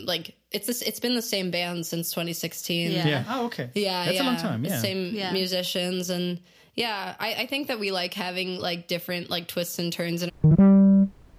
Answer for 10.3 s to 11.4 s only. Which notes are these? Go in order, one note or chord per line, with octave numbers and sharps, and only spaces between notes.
D#3
E3
G3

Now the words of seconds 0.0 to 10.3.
Like it's this, it's been the same band since 2016. Yeah. Yeah. Oh, okay. yeah, That's yeah. a long time. Yeah. same Yeah. musicians and yeah, I, I think that we like having like different like twists and turns in